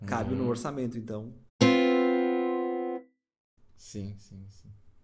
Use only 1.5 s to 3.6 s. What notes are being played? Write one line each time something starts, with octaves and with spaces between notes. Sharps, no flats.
B3 C4 F4